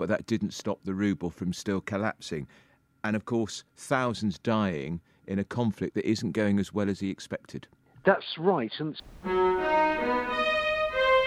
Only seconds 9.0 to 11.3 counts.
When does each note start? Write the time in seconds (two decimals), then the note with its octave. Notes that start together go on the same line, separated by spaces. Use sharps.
9.24 F#3
9.60 D#4
10.01 B3
10.31 D#5
10.94 C5